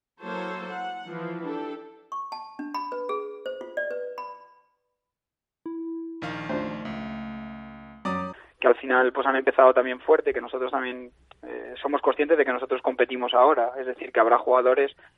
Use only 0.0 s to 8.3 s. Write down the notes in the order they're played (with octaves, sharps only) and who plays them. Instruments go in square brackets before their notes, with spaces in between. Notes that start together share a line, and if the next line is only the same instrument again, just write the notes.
[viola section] F#3 A#3 E4 A4 C5 C#5
F#5
E3 F3 E4
D4 G4 A4
[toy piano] C#6
A5
D4
B5
B4
G#4
C5
F4
D5
B4
B5
[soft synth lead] E4
[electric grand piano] A#1 D#3 F5
[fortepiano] F3 D4 C5 [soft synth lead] A3
[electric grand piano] C#2 [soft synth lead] A3
[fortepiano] F#2 [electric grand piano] D5 D6 D#6 [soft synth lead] A#5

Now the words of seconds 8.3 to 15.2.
que al final pues han empezado también fuerte, que nosotros también eh, somos conscientes de que nosotros competimos ahora, es decir, que habrá jugadores